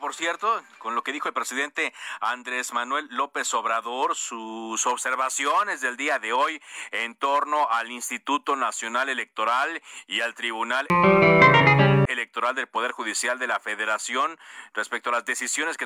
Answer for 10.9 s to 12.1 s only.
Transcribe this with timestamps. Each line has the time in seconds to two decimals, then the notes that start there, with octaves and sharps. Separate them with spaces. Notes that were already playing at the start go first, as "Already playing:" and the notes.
Already playing: F3
11.04 G3
11.22 E3
11.41 C#3 C5
11.54 A#4
11.60 C#3
11.67 G#4
11.79 G3 C#4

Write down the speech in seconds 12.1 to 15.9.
Electoral del Poder Judicial de la Federación respecto a las decisiones que